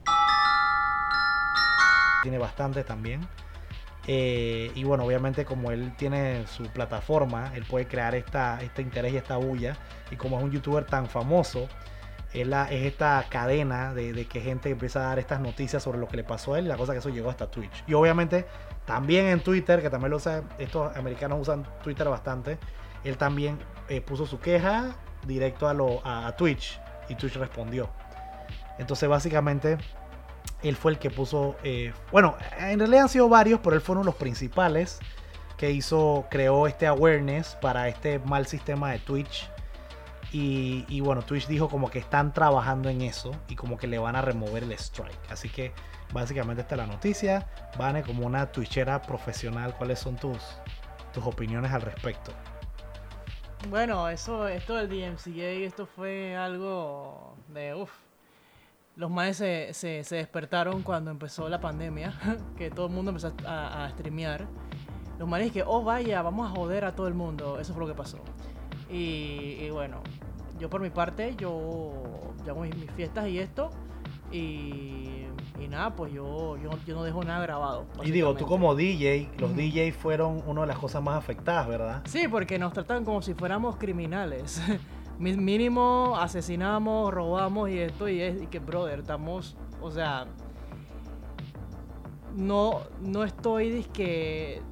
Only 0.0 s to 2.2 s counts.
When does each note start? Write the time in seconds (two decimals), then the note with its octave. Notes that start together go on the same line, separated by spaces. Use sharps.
0.06 G#5 D6 E6 B6
0.28 D#6 A6
0.45 F6
1.11 F6 A6
1.55 D#6 F6 A#6
1.78 C#6 D#6 F6 F#6 C7 C#7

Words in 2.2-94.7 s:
tiene bastantes también. Eh, y bueno, obviamente como él tiene su plataforma, él puede crear esta, este interés y esta bulla. Y como es un youtuber tan famoso, es, esta cadena de, que gente empieza a dar estas noticias sobre lo que le pasó a él. La cosa que eso llegó hasta Twitch. Y obviamente también en Twitter, que también lo saben, estos americanos usan Twitter bastante. Él también eh, puso su queja directo a, lo, a Twitch. Y Twitch respondió. Entonces básicamente él fue el que puso, eh, bueno, en realidad han sido varios, pero él fue uno de los principales que hizo, creó este awareness para este mal sistema de Twitch. Y, bueno, Twitch dijo como que están trabajando en eso y como que le van a remover el strike. Así que básicamente esta es la noticia. Vane, como una Twitchera profesional, ¿cuáles son tus, tus opiniones al respecto? Bueno, eso, esto del DMCA, esto fue algo de uff los maes se, se, despertaron cuando empezó la pandemia, que todo el mundo empezó a, a streamear. Los maes que, oh vaya, vamos a joder a todo el mundo. Eso fue lo que pasó. Y, bueno, yo por mi parte, yo, hago mis, fiestas y esto. Y, y nada, pues yo, yo, yo, no dejo nada grabado. Y digo, tú como DJ, los DJ fueron una de las cosas más afectadas, ¿verdad? Sí, porque nos tratan como si fuéramos criminales. mínimo asesinamos, robamos y esto y es y que brother, estamos, o sea, no no estoy disque,